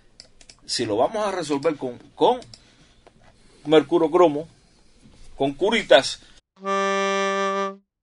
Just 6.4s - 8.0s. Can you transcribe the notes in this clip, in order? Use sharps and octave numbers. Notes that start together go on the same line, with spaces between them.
G3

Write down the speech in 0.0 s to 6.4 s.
si lo vamos a resolver con, con mercurocromo, con curitas,